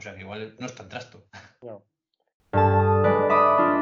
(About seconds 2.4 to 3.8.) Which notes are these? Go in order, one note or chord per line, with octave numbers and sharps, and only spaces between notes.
G2 A4 A5
D#6
G#3 B4 D5
E5 B5 D6 D#6
D4 F4